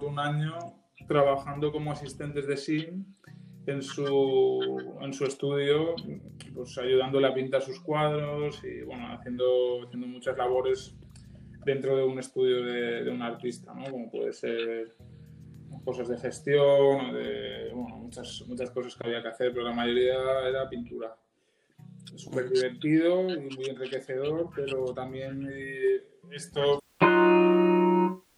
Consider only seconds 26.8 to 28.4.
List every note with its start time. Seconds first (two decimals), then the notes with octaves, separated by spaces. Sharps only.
27.02 F#3 D#4 F4 C6 F#6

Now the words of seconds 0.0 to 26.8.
un año trabajando como asistentes de Sin en su, en su estudio, pues ayudándole a pintar sus cuadros y bueno, haciendo, haciendo muchas labores dentro de un estudio de, de un artista, ¿no? Como puede ser cosas de gestión, de, bueno, muchas, muchas cosas que había que hacer, pero la mayoría era pintura. Súper divertido y muy enriquecedor, pero también eh, esto